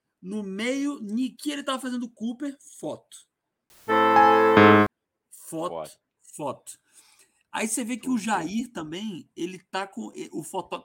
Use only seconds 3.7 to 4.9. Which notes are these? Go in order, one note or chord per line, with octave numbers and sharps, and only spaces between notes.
A2 C4 A4
G#5
G#2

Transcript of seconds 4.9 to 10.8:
Foto, foto. foto. Aí você vê que o Jair também, ele tá com. O fotógrafo.